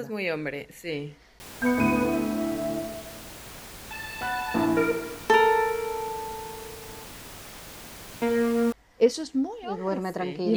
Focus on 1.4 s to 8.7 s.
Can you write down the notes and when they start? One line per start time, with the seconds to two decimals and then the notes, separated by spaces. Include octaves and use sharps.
1.62 B3 G6 C#7
1.78 D2 A2 D#7
2.13 E5
3.91 A5
4.21 F#5 B5 F#6
4.54 A#1 E4
4.77 A#4
5.30 A4 A#4
8.22 A#3